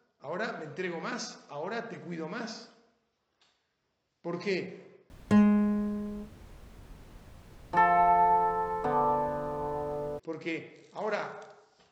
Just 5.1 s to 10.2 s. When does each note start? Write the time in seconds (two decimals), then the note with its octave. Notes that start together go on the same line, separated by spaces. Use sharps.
5.31 G#3
7.73 F3 A4
8.84 D3 B3